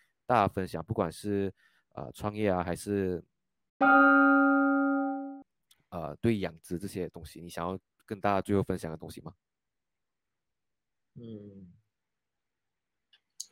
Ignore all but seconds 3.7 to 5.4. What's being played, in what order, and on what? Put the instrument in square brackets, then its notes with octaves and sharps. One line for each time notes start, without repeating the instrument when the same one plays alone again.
[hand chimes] C#4 C#5 G5 D#6 F6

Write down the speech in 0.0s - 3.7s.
大家分享，不管是呃创业啊，还是